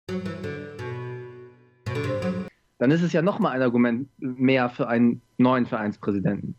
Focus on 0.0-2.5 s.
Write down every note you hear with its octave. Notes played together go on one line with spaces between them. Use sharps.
F#3
E3
D3
B2
B2
D3
C3
F#3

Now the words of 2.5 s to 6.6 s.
dann ist es ja nochmal ein Argument mehr für einen neuen Vereinspräsidenten.